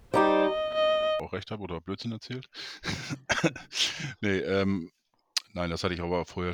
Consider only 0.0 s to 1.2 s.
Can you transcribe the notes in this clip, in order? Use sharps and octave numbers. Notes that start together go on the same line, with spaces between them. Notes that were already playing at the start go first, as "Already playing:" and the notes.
G3 D#4 G4 C5
D#5
D#5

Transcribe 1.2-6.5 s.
auch recht habt oder Blödsinn erzählt. nee, ähm, nein, das hatte ich aber vorher